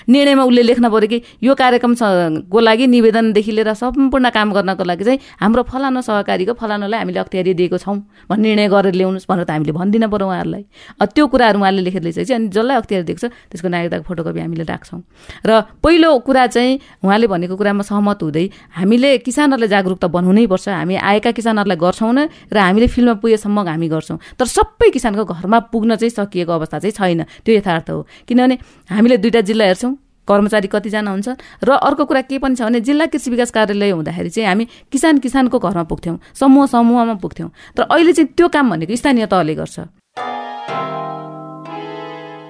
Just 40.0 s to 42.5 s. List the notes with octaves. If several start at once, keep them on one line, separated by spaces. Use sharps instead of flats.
B3 G#4 A#4 D5 D#5 F5 G#5
D#3 G3 C4 F4 E5 F5
E4 G#4 A4 B4